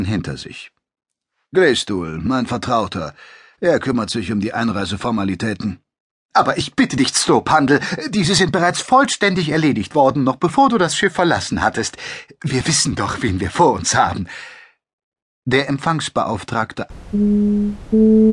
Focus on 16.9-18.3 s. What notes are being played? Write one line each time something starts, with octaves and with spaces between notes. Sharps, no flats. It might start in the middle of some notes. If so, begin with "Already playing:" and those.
G#3
A3